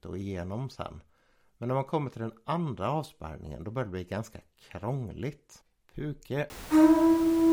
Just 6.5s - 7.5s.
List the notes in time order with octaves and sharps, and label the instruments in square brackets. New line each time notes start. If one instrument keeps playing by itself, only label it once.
[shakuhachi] D#4
E4
E4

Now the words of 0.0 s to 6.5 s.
och igenom sen. Men när man kommer till den andra avspärrningen då börjar det bli ganska krångligt. Puke